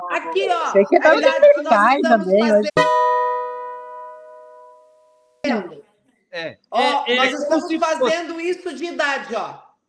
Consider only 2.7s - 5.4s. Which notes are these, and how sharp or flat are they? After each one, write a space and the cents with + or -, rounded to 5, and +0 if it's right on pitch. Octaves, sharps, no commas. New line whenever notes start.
B4 +0 D#5 +0